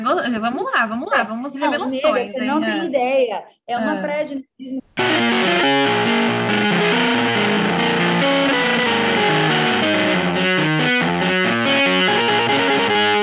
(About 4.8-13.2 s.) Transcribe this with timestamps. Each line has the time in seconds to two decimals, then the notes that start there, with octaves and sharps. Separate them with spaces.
4.99 A#2 F#4
5.10 D#4
5.15 A#3 F4
5.32 F#4
5.42 F#3
5.47 F4
5.59 A#4
5.63 C#4 G#4
5.85 A#2
6.06 A#3
6.28 A#2
6.49 G#3
6.71 F3
6.80 G#4
6.92 B3 A#4
7.14 A#2
7.35 G#3
7.57 F2
7.78 A#3
7.99 F3
8.21 C#4 C#5
8.43 F2
8.49 C#5
8.53 B4
8.64 A#3
8.79 B4
8.86 G#2 A#4
9.07 F#3
9.17 G#4
9.29 D#3
9.50 A#3 F#4
9.71 G#2
9.82 D#4
9.93 F#3
10.14 F2
10.36 F#3
10.58 D#3
10.79 B3
11.01 F2
11.21 F#3
11.44 A#2
11.66 C#4
11.86 F#3
12.08 A#2 G#4
12.18 A#4
12.28 A#2 G#4
12.39 A#4
12.49 C#4 G#4
12.59 A#4
12.70 G#2 G#4
12.79 A#4
12.90 G#3 G#4